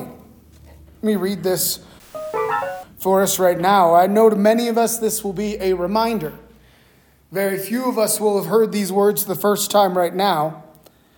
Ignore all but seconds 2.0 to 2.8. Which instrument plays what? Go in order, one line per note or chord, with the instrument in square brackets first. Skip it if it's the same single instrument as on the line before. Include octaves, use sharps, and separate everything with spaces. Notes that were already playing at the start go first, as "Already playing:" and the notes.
[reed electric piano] D#5
A4 B4 B5 D6
G#5 A#5 C6 E6 F6 A6
C#5 F#5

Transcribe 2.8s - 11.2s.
for us right now. I know to many of us this will be a reminder. Very few of us will have heard these words the first time right now.